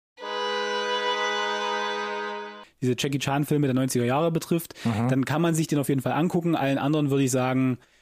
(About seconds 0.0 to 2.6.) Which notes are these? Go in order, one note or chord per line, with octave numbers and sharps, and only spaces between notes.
G#3 D#4 B4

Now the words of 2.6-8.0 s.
diese Jackie Chan-Filme der 90er Jahre betrifft, dann kann man sich den auf jeden Fall angucken. Allen anderen würde ich sagen,